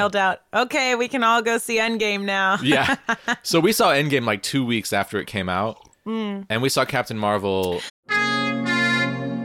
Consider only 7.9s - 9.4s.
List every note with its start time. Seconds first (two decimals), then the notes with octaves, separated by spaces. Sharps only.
8.09 C3 F3 A#3 C#4 G#4
8.65 F4